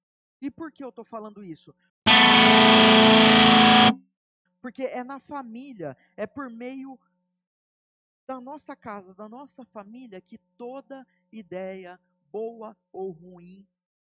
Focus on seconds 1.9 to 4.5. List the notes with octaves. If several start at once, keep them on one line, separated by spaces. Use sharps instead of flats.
A3 B3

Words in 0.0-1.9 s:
E por que eu estou falando isso?